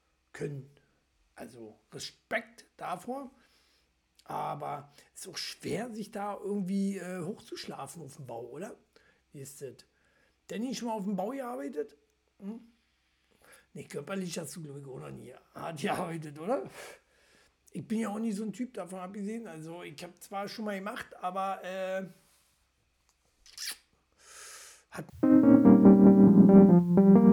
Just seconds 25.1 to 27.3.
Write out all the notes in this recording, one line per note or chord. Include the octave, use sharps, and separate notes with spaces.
C4 D#4
A#3 C#4
G3 A#3
G3
G3
F3 G#3
G3
F3
G3
A#3